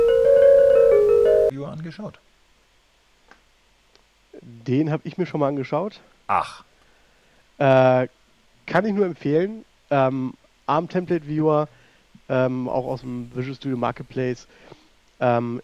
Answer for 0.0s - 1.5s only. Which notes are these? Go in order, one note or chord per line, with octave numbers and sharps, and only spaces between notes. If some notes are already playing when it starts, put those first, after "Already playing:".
Already playing: A#4
C5
C#5
C5
C#5
C5
C5
A#4
G#4
A#4
C5 D#5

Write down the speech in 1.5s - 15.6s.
Viewer angeschaut? Den habe ich mir schon mal angeschaut. Ach. Äh, kann ich nur empfehlen. Ähm, ARM Template Viewer, ähm, auch aus dem Visual Studio Marketplace, ähm,